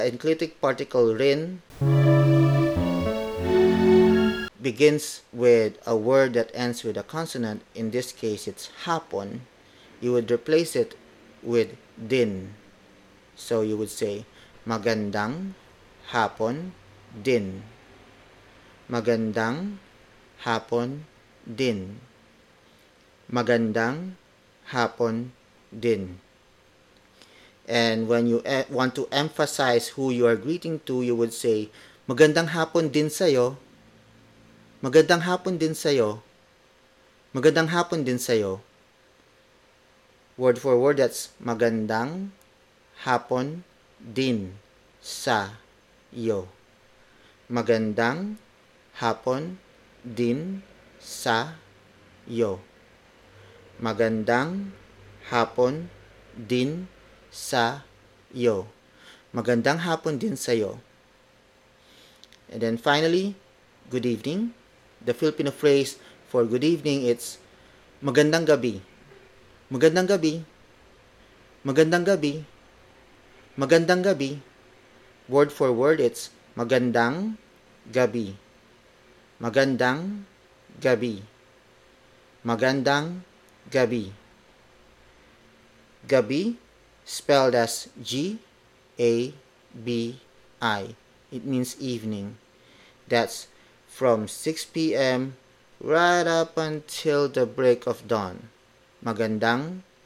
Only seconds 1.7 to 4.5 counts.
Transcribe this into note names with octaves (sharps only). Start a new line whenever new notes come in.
C#3 E4 D5
F2 C#5
A3
F2 F#4 A5
F6 G#6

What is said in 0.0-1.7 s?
enclitic particle rin